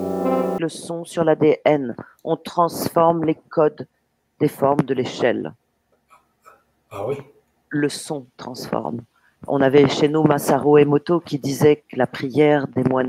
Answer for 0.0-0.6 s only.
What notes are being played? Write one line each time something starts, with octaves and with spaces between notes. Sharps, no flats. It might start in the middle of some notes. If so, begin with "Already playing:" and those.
Already playing: F#2 E3 G3
C4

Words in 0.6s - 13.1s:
le son, sur l'ADN. On transforme les codes des formes de l'échelle. Ah oui Le son transforme. On avait chez nous Masaru Emoto qui disait que la prière des moines